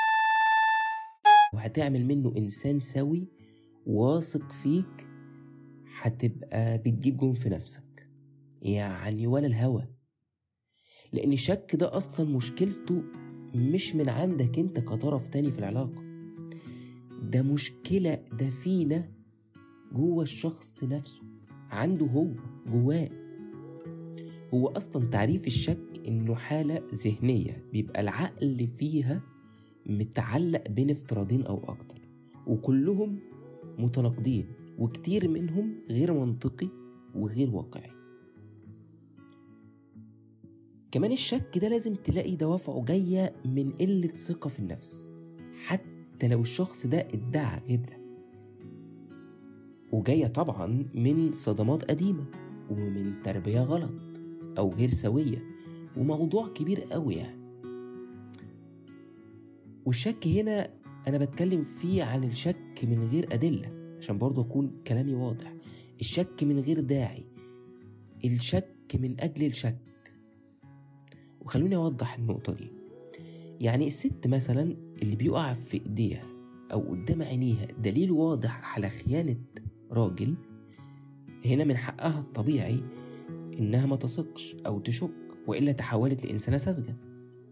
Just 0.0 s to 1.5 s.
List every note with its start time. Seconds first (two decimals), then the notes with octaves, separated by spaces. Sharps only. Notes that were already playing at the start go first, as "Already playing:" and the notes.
Already playing: A5
1.26 G#5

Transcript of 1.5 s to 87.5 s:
هتعمل منه إنسان سوي واثق فيك هتبقى بتجيب جون في نفسك. يعني ولا الهوى لأن الشك ده أصلا مشكلته مش من عندك أنت كطرف تاني في العلاقة. ده مشكلة ده فينا جوه الشخص نفسه عنده هو جواه. هو أصلا تعريف الشك إنه حالة ذهنية بيبقى العقل فيها متعلق بين افتراضين أو أكتر وكلهم متناقضين وكتير منهم غير منطقي وغير واقعي. كمان الشك ده لازم تلاقي دوافعه جاية من قلة ثقة في النفس حتى لو الشخص ده ادعى غبرة وجاية طبعا من صدمات قديمة ومن تربية غلط أو غير سوية وموضوع كبير قوي يعني. والشك هنا أنا بتكلم فيه عن الشك من غير أدلة عشان برضه أكون كلامي واضح. الشك من غير داعي. الشك من أجل الشك. وخلوني أوضح النقطة دي. يعني الست مثلا اللي بيقع في إيديها أو قدام عينيها دليل واضح على خيانة راجل هنا من حقها الطبيعي إنها ما تثقش أو تشك وإلا تحولت لإنسانة ساذجة.